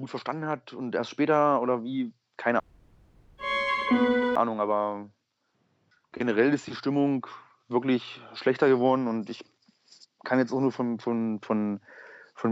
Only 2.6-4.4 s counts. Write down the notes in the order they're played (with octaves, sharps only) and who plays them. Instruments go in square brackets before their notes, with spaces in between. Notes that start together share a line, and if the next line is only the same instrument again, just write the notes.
[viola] C#5 C6
[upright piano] B3 [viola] B4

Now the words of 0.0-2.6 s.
gut verstanden hat und erst später oder wie, keine